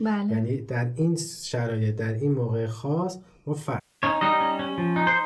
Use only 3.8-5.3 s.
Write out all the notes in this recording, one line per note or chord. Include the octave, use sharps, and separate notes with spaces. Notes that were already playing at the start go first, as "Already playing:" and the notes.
C#4 D#4 C#5
G3 D#4 D#5
C#4
C#4
F3
D#4
C5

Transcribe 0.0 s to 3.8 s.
بله. یعنی در این شرایط در این موقع خاص ما.